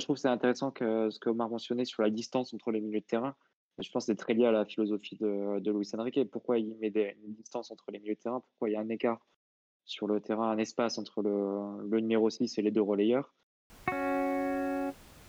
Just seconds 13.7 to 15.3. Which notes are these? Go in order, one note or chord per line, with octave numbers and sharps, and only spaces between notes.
C#4 F#4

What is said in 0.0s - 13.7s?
Je trouve que c'est intéressant que ce que Omar mentionnait sur la distance entre les milieux de terrain. Je pense que c'est très lié à la philosophie de, de Luis Enrique. Pourquoi il met des, une distance entre les milieux de terrain? Pourquoi il y a un écart sur le terrain, un espace entre le, le numéro 6 et les deux relayeurs?